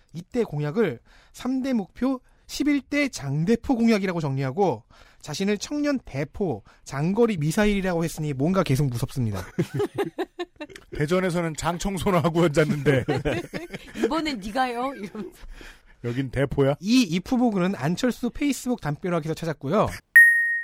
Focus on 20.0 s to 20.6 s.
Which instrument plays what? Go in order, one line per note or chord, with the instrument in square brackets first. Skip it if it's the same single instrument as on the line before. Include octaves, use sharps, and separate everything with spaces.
[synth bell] A#6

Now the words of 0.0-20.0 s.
이때 공약을 3대 목표 11대 장대포 공약이라고 정리하고 자신을 청년 대포 장거리 미사일이라고 했으니 뭔가 계속 무섭습니다. 대전에서는 장청소나 하고 앉았는데 이번엔 네가요? 이러면서. 여긴 대포야. 이 입후보글은 안철수 페이스북 담벼락에서 찾았고요.